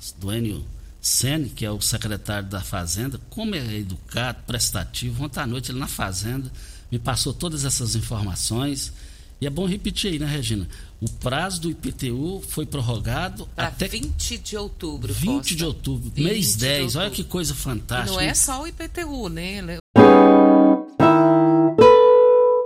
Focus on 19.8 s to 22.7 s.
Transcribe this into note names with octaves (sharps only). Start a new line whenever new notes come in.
G3 B3 C#4 D#4 G#4
D#3 E4 E5
A4 B4